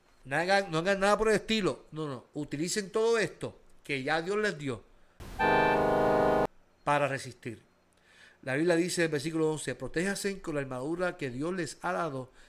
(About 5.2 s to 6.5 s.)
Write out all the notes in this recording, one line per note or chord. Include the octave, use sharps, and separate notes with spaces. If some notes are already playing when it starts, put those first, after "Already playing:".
C3 D#3 G#3 B3 G5 A5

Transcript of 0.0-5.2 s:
No hagan, no nada por el estilo. No, no. Utilicen todo esto que ya Dios les dio